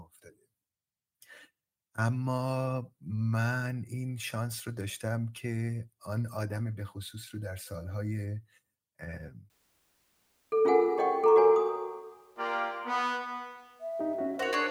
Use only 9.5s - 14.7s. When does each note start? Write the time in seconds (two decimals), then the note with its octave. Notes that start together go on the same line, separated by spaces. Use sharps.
10.52 A4
10.65 C#4 F4 G#4 A#4 F#5 G#5
10.98 G4 C#5 D#5 F#5 G5 C#6
11.24 A4 A#5 C#6
11.36 F#4 A#4 C#5 G#5
11.56 D#6
12.38 A#3 F4 G4 A#4 D5
12.85 B3
13.81 E5
13.99 D#4 G4
14.18 C#4 F#4
14.39 F#4 A#4 C5 C#5
14.53 D4 G#4 C#5